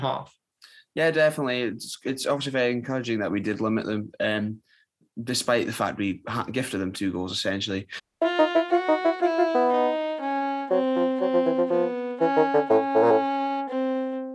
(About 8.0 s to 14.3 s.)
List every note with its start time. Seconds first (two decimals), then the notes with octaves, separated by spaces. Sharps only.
8.22 E4 F4
8.39 D#4
8.55 E4
8.72 F4 F#4
8.89 D#4
9.05 E4
9.21 E4 F4
9.38 F4
9.55 B3
9.72 D#4
10.21 C#4
10.70 F#3 C4
10.96 F3
11.20 F#3 C4
11.34 F3
11.46 E3
11.58 F3
11.70 F3 B3
12.20 E3 C#4
12.37 D#3
12.54 D3
12.70 A2 C#4
12.95 A2
13.03 A#2
13.11 A2
13.69 C4